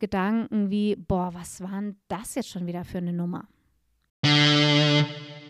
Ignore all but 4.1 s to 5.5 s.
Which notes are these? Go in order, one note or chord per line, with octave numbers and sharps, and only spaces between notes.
D3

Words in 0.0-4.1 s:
Gedanken wie, boah, was war denn das jetzt schon wieder für eine Nummer?